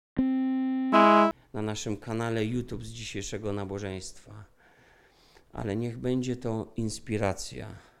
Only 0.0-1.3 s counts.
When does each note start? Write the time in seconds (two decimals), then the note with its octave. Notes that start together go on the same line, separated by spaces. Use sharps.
0.19 C4
0.93 G#3 E4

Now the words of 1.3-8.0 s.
na naszym kanale YouTube z dzisiejszego nabożeństwa. Ale niech będzie to inspiracja